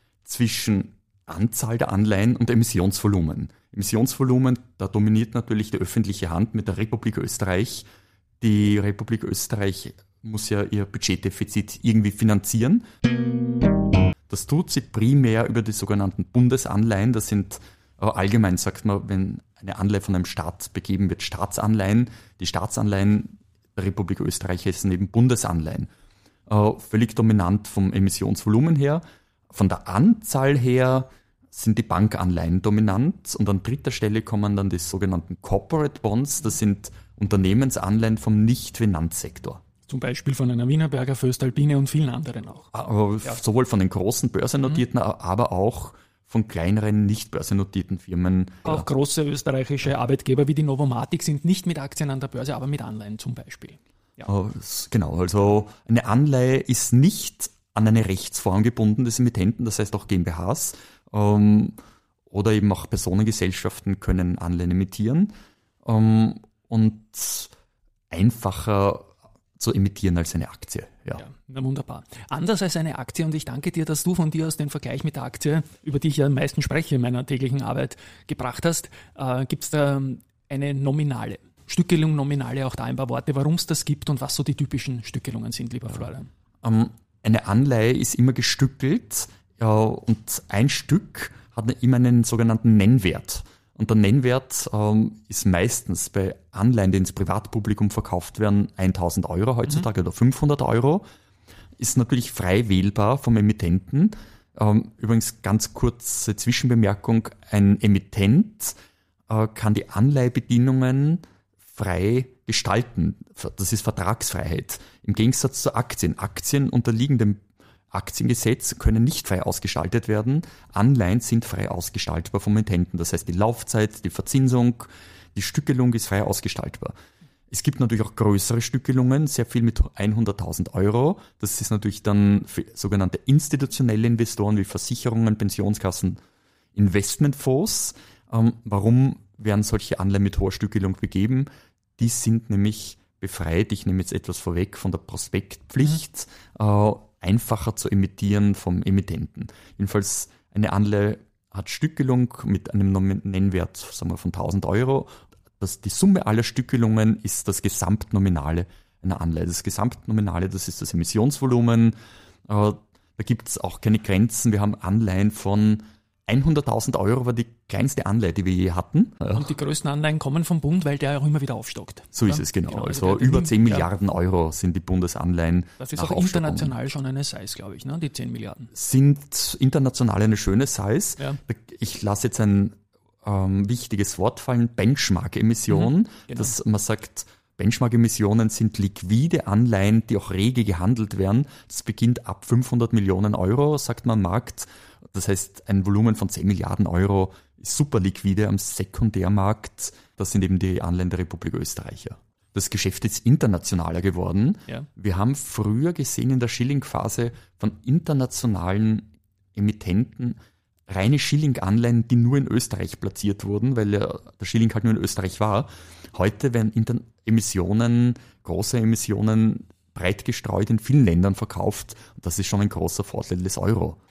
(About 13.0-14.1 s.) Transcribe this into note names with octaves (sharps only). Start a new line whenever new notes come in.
B2 A#3 B3
G#1 D#3 G3
G1 F#2 D3